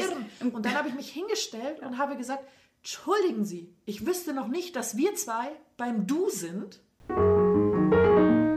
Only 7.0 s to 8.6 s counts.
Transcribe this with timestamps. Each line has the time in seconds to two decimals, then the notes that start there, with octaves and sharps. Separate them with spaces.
7.09 F#4
7.17 F#2 G#4
7.36 F#3
7.54 G#2
7.73 D#3 F#3
7.91 F#2 A#4
8.04 G#4
8.10 F#3
8.17 D#4
8.29 A#2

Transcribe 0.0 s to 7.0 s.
Irren. Und dann habe ich mich hingestellt und habe gesagt, entschuldigen Sie, ich wüsste noch nicht, dass wir zwei beim Du sind.